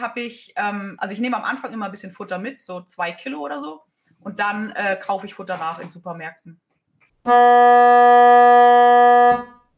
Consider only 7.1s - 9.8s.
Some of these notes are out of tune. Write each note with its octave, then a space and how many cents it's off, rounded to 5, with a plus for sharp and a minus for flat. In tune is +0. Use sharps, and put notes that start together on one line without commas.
B3 -30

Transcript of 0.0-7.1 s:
habe ich, ähm, also ich nehme am Anfang immer ein bisschen Futter mit, so zwei Kilo oder so. Und dann äh, kaufe ich Futter nach in Supermärkten.